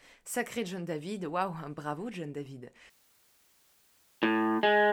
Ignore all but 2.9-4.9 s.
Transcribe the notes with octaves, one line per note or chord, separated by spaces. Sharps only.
A2
G#3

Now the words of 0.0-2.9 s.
Sacré John David, waouh, bravo John David.